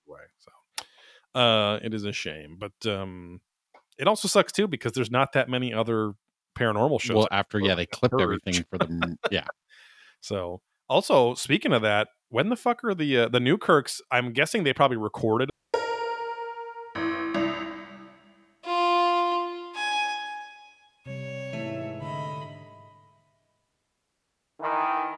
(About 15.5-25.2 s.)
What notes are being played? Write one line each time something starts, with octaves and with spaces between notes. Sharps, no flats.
A#4
A1
C2
F4
G#5
C3 G3 C#5
G#2 E3 A3 E5
D3 D#5 B5
D#3 E3